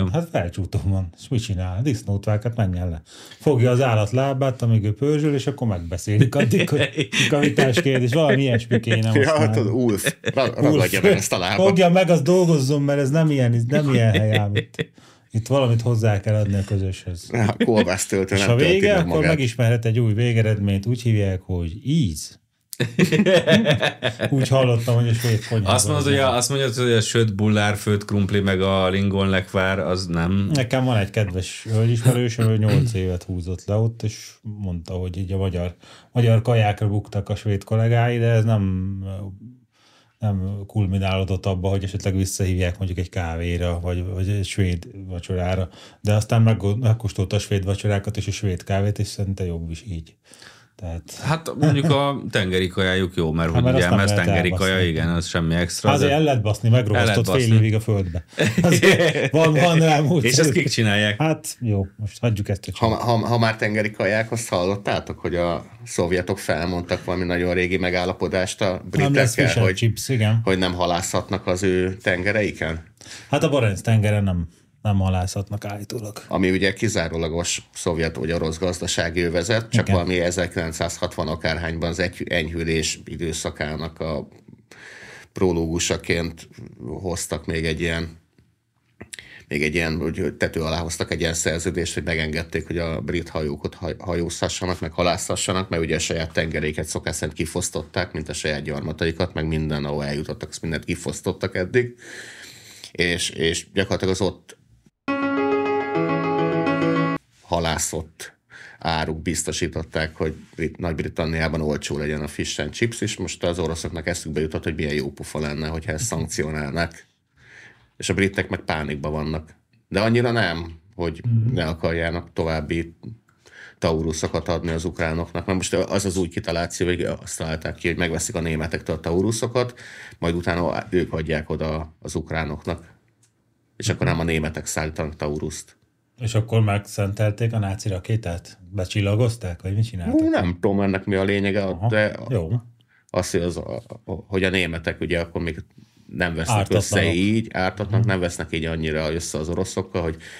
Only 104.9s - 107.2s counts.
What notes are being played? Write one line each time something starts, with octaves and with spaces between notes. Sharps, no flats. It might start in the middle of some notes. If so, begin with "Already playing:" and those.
C#4
C#4
G#4
G#4
G#4
G#4
E3
C#4
G#4
E3
E3
C#4
E3
C#4